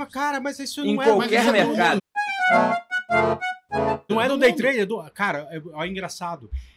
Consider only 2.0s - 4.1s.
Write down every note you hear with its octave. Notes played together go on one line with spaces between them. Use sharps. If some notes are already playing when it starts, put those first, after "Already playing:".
G#5
G5
F#5
B2 F#3 A3 F5
F5
F#5
F#2 C#3 F3 A3 F5
F#5
E2 C#3 E3 A3 G#5
A5